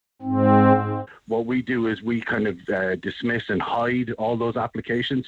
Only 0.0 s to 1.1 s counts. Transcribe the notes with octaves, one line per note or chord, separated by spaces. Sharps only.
G#2 C4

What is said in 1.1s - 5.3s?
what we do is we kind of uh, dismiss and hide all those applications.